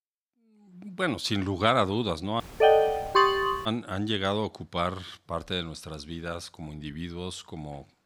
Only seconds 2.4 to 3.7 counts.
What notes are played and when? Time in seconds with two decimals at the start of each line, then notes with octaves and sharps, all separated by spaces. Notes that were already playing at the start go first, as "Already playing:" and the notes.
2.60 A4 D5 D#5 F#5 G5
3.15 G4 C6 C#6 D#6 A6 F#7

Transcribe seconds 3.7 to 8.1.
Han, han llegado a ocupar parte de nuestras vidas como individuos, como